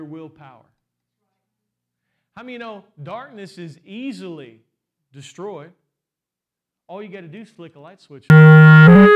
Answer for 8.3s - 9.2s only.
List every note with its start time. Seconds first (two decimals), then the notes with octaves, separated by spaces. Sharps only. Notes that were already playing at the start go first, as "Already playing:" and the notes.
Already playing: D#3 A#4
8.87 F3 G#4
8.95 G3